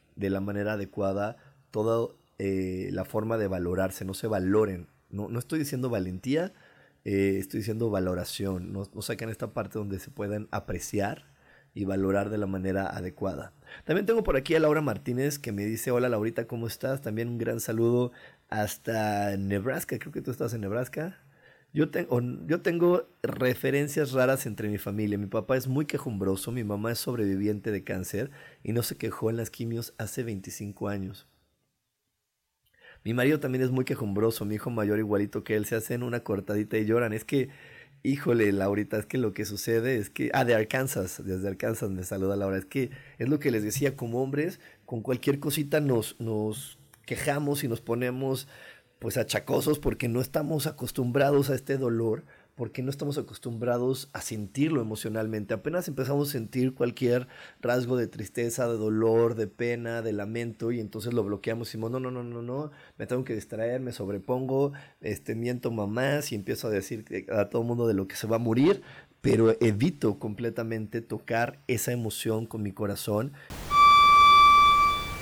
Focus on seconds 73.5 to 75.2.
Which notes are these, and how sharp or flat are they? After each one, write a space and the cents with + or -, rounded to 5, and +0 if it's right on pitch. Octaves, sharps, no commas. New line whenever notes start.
D6 -15